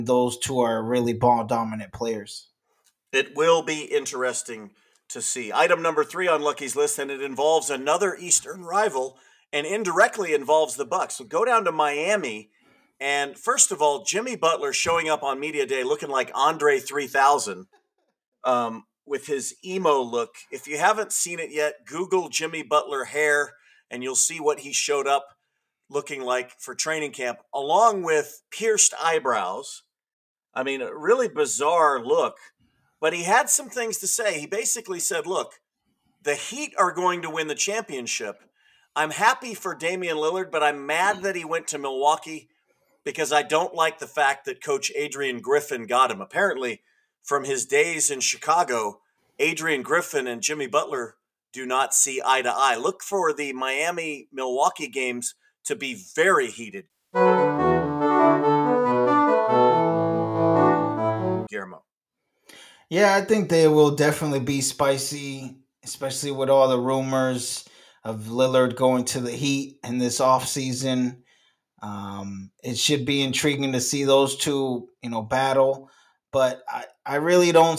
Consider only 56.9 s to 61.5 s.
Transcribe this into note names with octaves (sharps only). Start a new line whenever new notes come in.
F#3 B4
A4
D3 B4
E2 F#4
D3
D4 A4
F#4
D3 E4
F#4
D3 A4
B3
B2 B4
D4 D5
A3 B4
B2 A4
E3
A2
A2
E3
D4 F#4
A2
A2 E4
F#3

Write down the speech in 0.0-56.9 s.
those two are really ball dominant players? It will be interesting to see. Item number three on Lucky's list, and it involves another Eastern rival and indirectly involves the Bucks. So go down to Miami and first of all, Jimmy Butler showing up on Media Day looking like Andre 3000 um, with his emo look. If you haven't seen it yet, Google Jimmy Butler hair and you'll see what he showed up looking like for training camp, along with pierced eyebrows, I mean, a really bizarre look. But he had some things to say. He basically said, look, the Heat are going to win the championship. I'm happy for Damian Lillard, but I'm mad that he went to Milwaukee because I don't like the fact that coach Adrian Griffin got him. Apparently, from his days in Chicago, Adrian Griffin and Jimmy Butler do not see eye to eye. Look for the Miami Milwaukee games to be very heated,